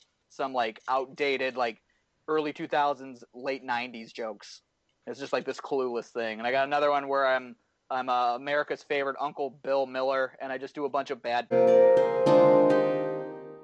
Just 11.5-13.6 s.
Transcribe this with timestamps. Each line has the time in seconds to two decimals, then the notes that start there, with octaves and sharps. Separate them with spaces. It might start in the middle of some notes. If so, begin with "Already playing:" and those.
Already playing: C3 F3 A#3 F4 G4
11.67 A#4 D5
11.97 G#4 C5
12.26 D#3 G#3 C4 D4 F4
12.70 D#4 G4